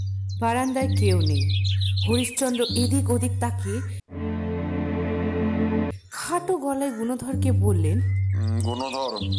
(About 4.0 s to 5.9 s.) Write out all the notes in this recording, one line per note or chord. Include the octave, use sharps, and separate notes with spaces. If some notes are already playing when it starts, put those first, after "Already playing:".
F2 D3 A3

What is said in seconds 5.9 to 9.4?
খাটো গলায় গুণধরকে বললেন গুণধর